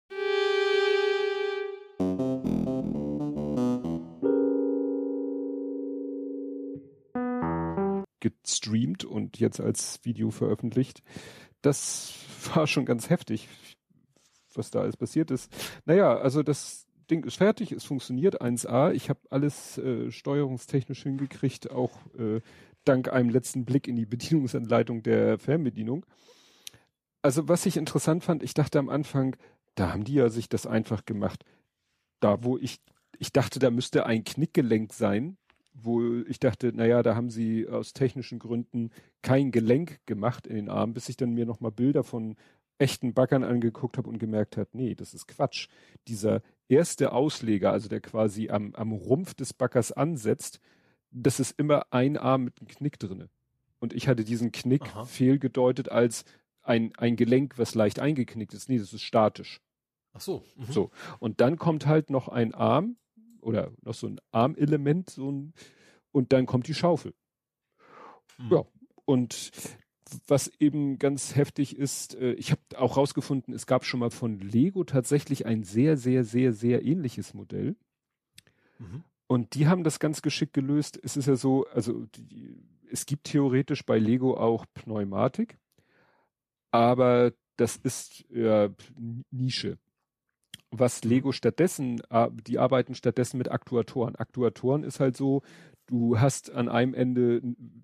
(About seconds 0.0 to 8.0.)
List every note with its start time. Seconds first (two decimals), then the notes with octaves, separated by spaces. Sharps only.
0.16 G4 G#4
1.99 F#2
2.19 C3
2.44 E1
2.66 C3
2.81 E1
2.94 D2
3.19 D3
3.35 D2
3.56 B2
3.83 E2
4.22 C#4 G4 G#4 A#4 B4
7.15 B3
7.42 E2
7.77 G3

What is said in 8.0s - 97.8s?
gestreamt und jetzt als Video veröffentlicht. Das war schon ganz heftig, was da alles passiert ist. Naja, also das Ding ist fertig, es funktioniert 1A. Ich habe alles äh, steuerungstechnisch hingekriegt, auch äh, dank einem letzten Blick in die Bedienungsanleitung der Fernbedienung. Also was ich interessant fand, ich dachte am Anfang, da haben die ja sich das einfach gemacht. Da, wo ich, ich dachte, da müsste ein Knickgelenk sein, wo ich dachte, naja, da haben sie aus technischen Gründen kein Gelenk gemacht in den Arm, bis ich dann mir nochmal Bilder von echten Backern angeguckt habe und gemerkt hat, nee, das ist Quatsch. Dieser erste Ausleger, also der quasi am, am Rumpf des Backers ansetzt, das ist immer ein Arm mit einem Knick drinne. Und ich hatte diesen Knick Aha. fehlgedeutet als ein, ein Gelenk, was leicht eingeknickt ist. Nee, das ist statisch. Ach so. Mhm. So. Und dann kommt halt noch ein Arm, oder noch so ein Armelement, so ein, und dann kommt die Schaufel. Mhm. Ja, und was eben ganz heftig ist, äh, ich habe auch rausgefunden, es gab schon mal von Lego tatsächlich ein sehr, sehr, sehr, sehr ähnliches Modell. Mhm. Und die haben das ganz geschickt gelöst. Es ist ja so, also die, es gibt theoretisch bei Lego auch Pneumatik, aber das ist ja Nische was Lego stattdessen, die arbeiten stattdessen mit Aktuatoren. Aktuatoren ist halt so, du hast an einem Ende,